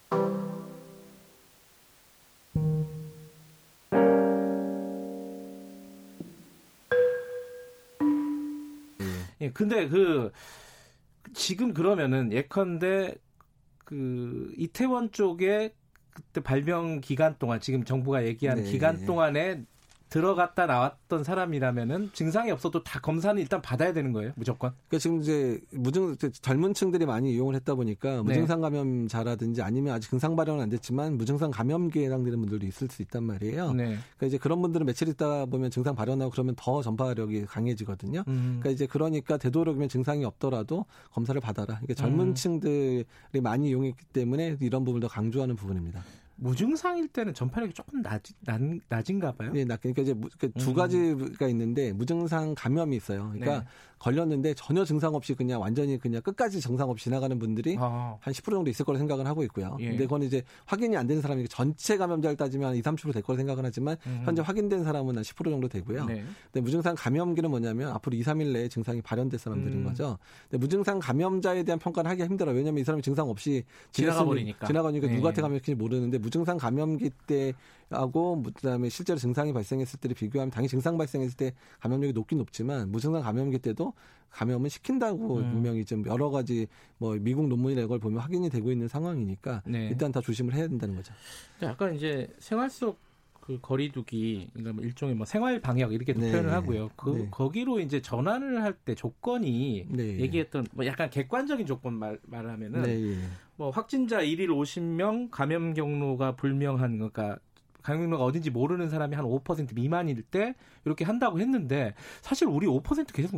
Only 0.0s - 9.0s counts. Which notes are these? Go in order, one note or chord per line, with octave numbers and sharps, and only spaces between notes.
C3 E3 G3
D#3
G3 A#3 C#4 A#4
B4
D4